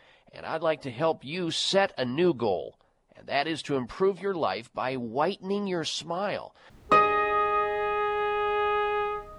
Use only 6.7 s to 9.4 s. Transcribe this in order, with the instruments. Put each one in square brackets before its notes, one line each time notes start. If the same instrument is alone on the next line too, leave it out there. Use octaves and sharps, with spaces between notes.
[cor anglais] G#4 [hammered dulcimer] D#5